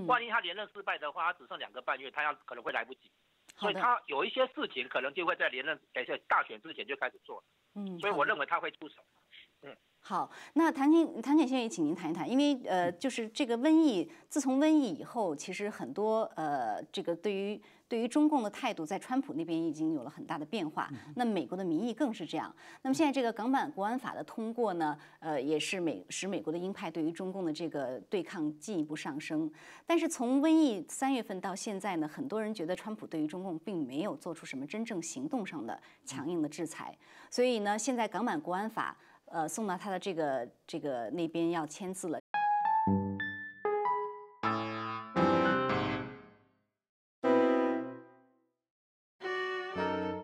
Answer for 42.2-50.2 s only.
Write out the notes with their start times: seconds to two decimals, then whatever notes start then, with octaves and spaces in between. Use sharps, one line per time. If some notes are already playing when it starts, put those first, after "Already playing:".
42.34 G#5
42.65 A5
42.87 G2
43.20 A6
43.65 G#4
43.85 B5
44.43 A2 G#5 E6 A6
45.16 E2 G2 E3 F3 G3 C4
45.45 C3 F#6
45.69 A#1 G#2
47.24 B2 B3 C4 E4
49.21 F#4 D5
49.76 F#2 D#4 A4 A#4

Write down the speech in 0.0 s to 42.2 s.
万一他连任失败的话，他只剩两个半月，他要可能会来不及。所以他有一些事情可能就会在连任，而且大选之前就开始做。嗯，所以我认为他会出手。嗯，好，那谭青谭先生也请您谈一谈，因为呃，就是这个瘟疫，自从瘟疫以后，其实很多呃，这个对于。对于中共的态度，在川普那边已经有了很大的变化。那美国的民意更是这样。那么现在这个港版国安法的通过呢，呃，也是美使美国的鹰派对于中共的这个对抗进一步上升。但是从瘟疫三月份到现在呢，很多人觉得川普对于中共并没有做出什么真正行动上的强硬的制裁。所以呢，现在港版国安法。呃，送到他的这个这个那边要签字了。